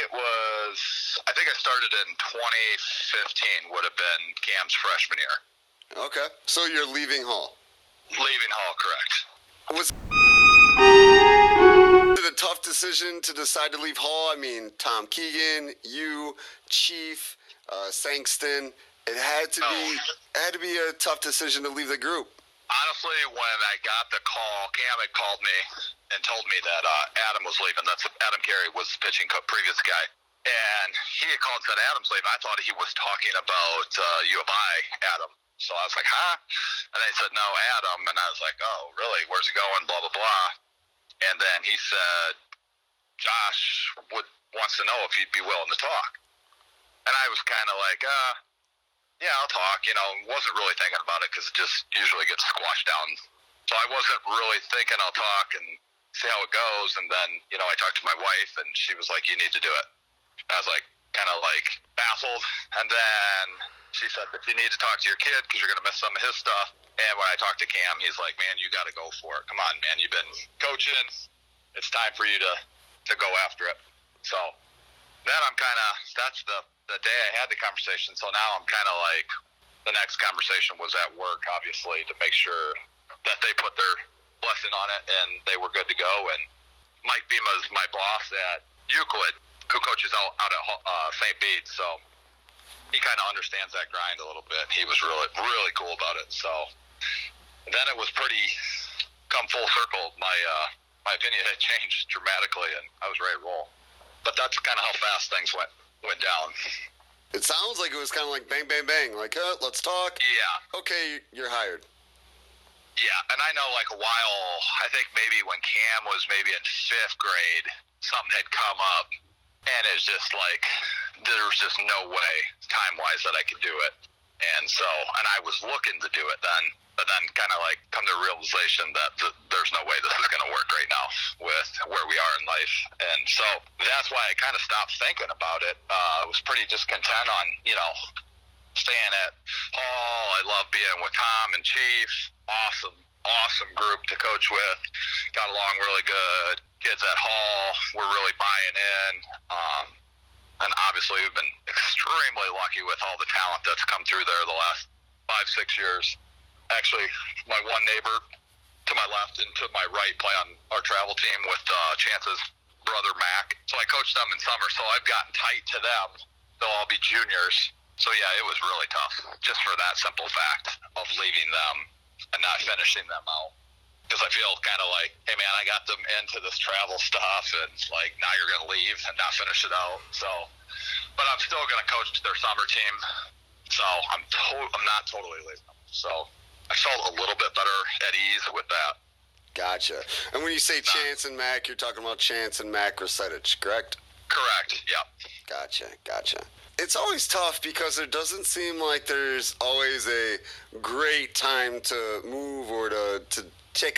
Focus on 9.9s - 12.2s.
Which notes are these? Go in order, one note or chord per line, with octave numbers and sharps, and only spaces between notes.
D#6
G4 A#5
G#4
F#4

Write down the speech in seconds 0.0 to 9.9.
it was. I think I started in 2015. Would have been Cam's freshman year. Okay. So you're leaving Hall. Leaving Hall, correct. Was